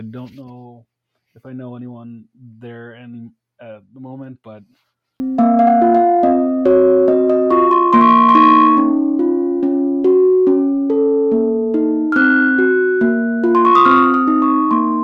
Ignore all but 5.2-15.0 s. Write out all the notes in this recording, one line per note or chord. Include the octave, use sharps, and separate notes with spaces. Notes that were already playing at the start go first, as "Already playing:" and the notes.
Already playing: C4
A#3 F5
F5
F#5
F4
F5
C4 D#5
F#4 C#5
C4 D#5
D#5
F4 C#6
C6
A#3 C6
C#6
C6
C6
D#4 C#6
C#4
F4
C#4
F#4
C#4
A4
A#3
D#4
F6
C4 F#6
F#4
A#3
F4
C6
C#6
D#6
C4 F6
D#6
D#4
C#6
A#3 C6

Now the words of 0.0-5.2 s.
I don't know if I know anyone there any at the moment, but